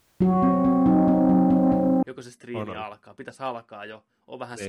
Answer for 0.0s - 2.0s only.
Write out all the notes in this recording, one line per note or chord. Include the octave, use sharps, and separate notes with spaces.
F#3 F#4
C4
C4
F#3 D#4
C4
F#3
C4
C4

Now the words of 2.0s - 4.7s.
joko se striimi On, on. alkaa, pitäisi alkaa jo, on vähän Niin.